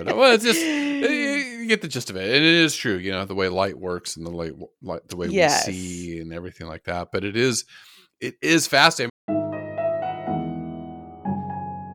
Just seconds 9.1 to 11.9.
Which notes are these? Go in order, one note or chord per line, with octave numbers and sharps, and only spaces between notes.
G#2 D#3 G#3 E5
D#5
E5
F#5
E2 D#3 G#3 F#5
F#2 C#3 F#3 G#5
G#5